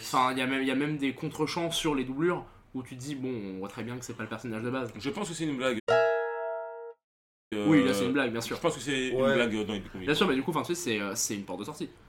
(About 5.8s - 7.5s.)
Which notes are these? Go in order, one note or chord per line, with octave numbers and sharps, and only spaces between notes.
A#4 E5 G#5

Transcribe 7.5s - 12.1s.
euh, oui là c'est une blague bien sûr Je pense que c'est une blague euh, dans les Movie. bien sûr mais du coup enfin tu sais c'est euh, c'est une porte de sortie